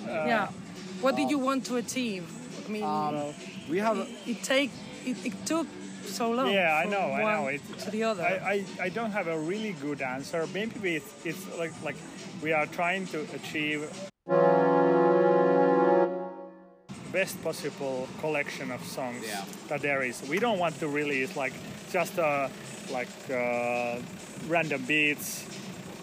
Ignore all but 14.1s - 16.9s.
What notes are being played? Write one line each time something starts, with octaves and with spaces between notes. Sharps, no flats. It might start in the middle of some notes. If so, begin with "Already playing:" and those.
E3 F#3 C#4 F4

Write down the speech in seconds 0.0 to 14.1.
yeah. What did you want to achieve? I mean, Um, we have it take it, it took so long. Yeah, I from know, I know. It, to the other. I, I, I don't have a really good answer. Maybe it's, it's like like we are trying to achieve